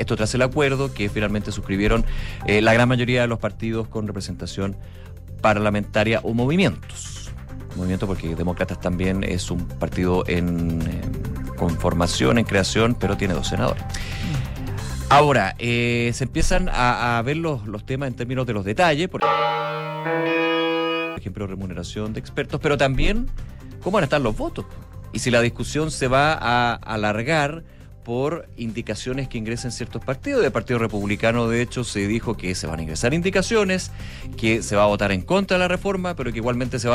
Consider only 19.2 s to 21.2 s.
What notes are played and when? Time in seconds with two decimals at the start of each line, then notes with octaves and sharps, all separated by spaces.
19.22 D#3 A#4 D5 G#5 D6 E6
20.05 E3
20.27 G#4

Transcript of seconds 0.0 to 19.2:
Esto tras el acuerdo que finalmente suscribieron eh, la gran mayoría de los partidos con representación parlamentaria o movimientos movimiento porque Demócratas también es un partido en, conformación, en creación, pero tiene dos senadores. Ahora, eh, se empiezan a, ver los, los, temas en términos de los detalles, por